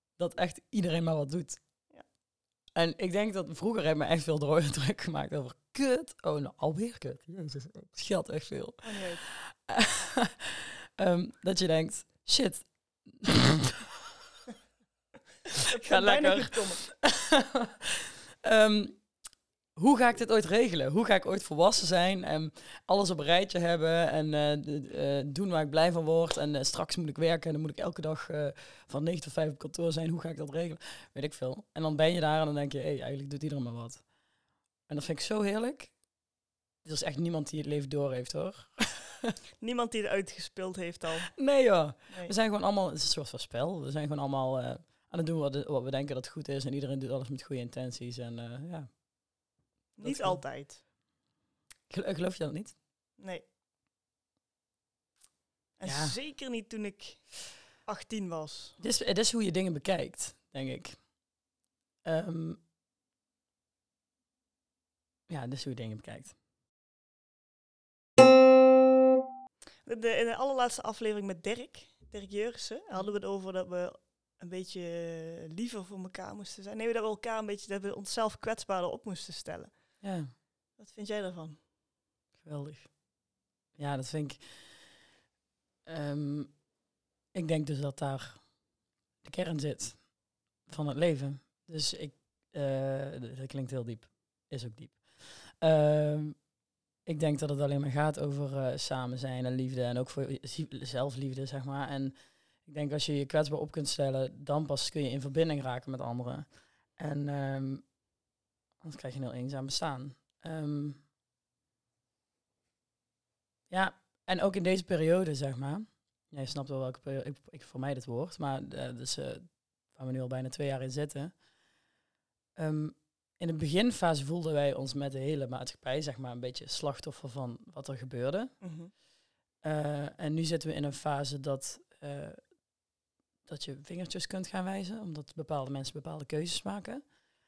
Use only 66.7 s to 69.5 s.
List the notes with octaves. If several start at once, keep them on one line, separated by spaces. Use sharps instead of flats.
C4